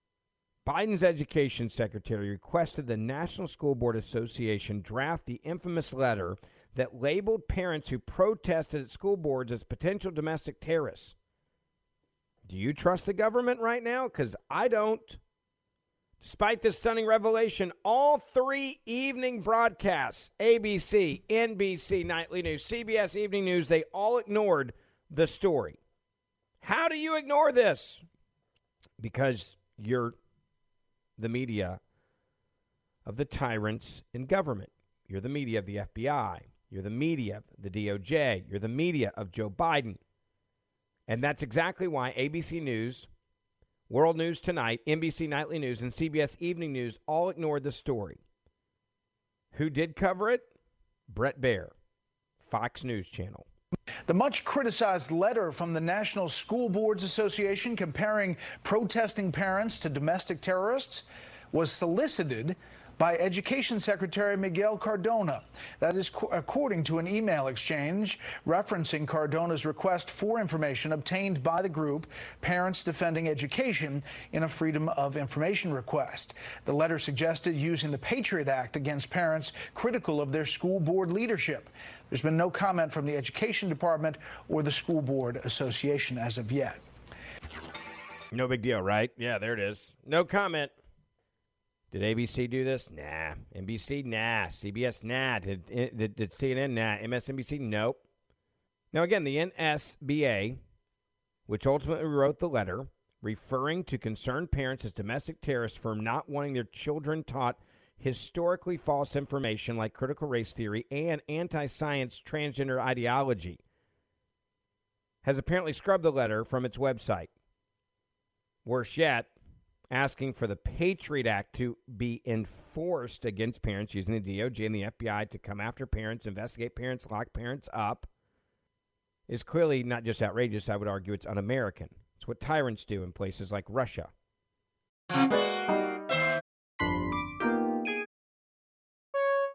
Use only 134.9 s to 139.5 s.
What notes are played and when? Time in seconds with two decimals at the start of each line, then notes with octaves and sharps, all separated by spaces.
135.09 C3 F3
135.30 G#3 A#3 F#4 B4 D5
135.68 G3 D#4
136.09 D#2 C5 E5
136.79 G1 F2 D4 B5 C6 B6
137.12 D6
137.40 A#3 B3 D#4 F4 G4
137.85 G#4 G#6 D7 D#7
139.14 C#5